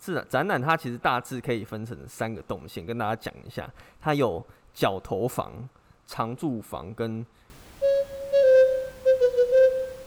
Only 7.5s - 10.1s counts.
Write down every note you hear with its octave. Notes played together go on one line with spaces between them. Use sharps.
C#5
C#5
C5
C5
B4
B4
C5